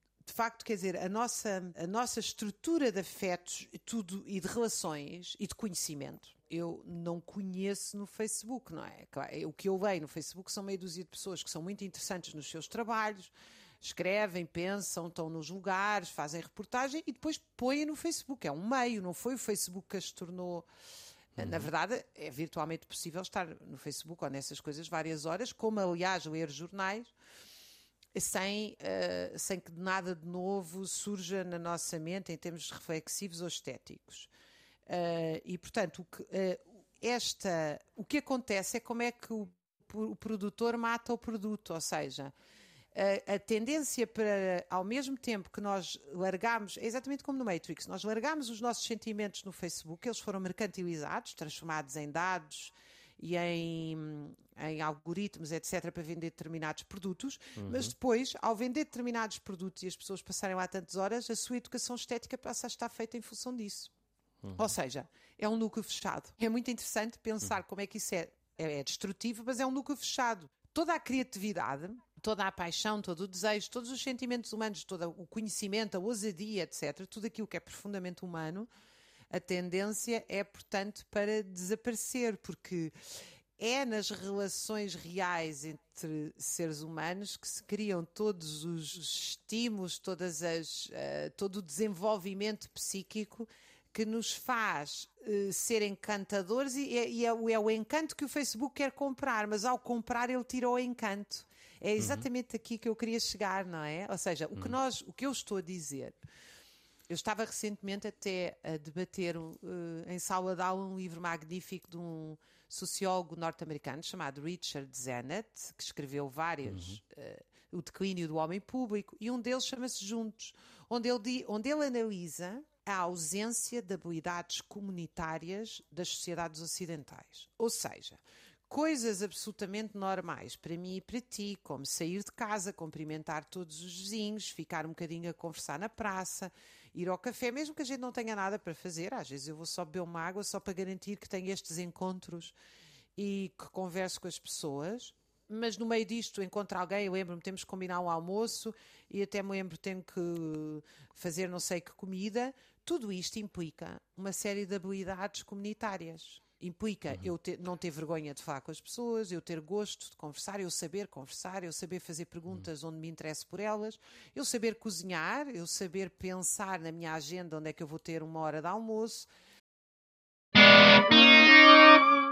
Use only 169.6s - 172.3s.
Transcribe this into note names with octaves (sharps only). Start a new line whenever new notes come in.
G#3 B3 D5 B5
A#3 C#4 D#4
C#4 D6